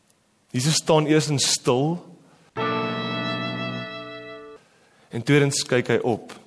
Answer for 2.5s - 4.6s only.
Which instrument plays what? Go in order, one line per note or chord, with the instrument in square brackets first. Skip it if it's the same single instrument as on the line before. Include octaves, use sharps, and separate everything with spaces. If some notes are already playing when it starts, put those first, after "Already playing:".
[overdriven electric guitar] B1 A#3 [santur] D4 A4 [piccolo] E5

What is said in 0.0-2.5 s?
Jesus staan eers in stil